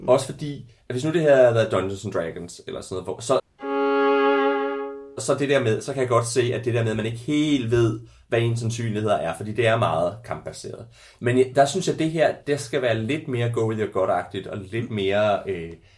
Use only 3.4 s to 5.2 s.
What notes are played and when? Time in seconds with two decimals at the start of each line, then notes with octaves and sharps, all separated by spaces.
3.64 C#4 G#4